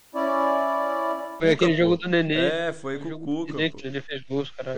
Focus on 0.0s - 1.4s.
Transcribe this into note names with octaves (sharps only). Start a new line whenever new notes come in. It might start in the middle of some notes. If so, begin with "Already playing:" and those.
C#4 E4 D5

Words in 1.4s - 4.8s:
Foi aquele pô. jogo do Nenê. É, foi, com o Cuca. Nenê, que ele fez gols, caralho.